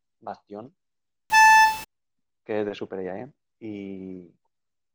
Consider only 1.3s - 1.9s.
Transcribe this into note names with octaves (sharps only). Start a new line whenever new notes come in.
A5